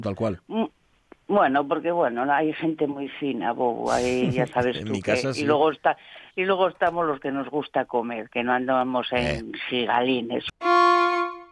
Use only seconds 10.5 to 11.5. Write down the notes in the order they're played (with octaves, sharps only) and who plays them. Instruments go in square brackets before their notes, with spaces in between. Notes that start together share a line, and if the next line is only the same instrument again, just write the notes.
[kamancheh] F4 C#6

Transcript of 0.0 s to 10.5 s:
tal cual. Mm, Bueno, porque bueno, hay gente muy fina, bobo, ahí ya sabes En tú mi que- sí. y luego está y luego estamos los que nos gusta comer, que no andamos en gigalines,